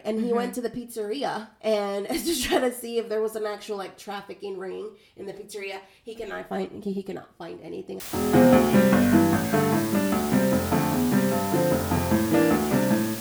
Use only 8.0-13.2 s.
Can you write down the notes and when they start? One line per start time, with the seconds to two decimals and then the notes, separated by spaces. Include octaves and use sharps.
8.13 E1
8.33 E2 C3 F3 C4
8.53 D2
8.73 C3 G3 C4
8.92 G1
9.12 G2 E3
9.32 A1
9.52 G2 D3 A3
9.72 A2
9.92 G3 D4
10.12 D2
10.32 C3 G3 C4
10.52 F1
10.72 F2 D3 A3
10.92 E2
11.11 C3 G3 C4
11.32 G2
11.51 D3 F3 C4
11.71 F1
11.91 F2 C3
12.11 A2
12.31 E3 A#3 D4
12.51 D2
12.71 C3 G3 D4
12.90 A2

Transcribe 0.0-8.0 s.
And he went to the pizzeria and to try to see if there was an actual like trafficking ring in the pizzeria. He cannot find he, he cannot find anything.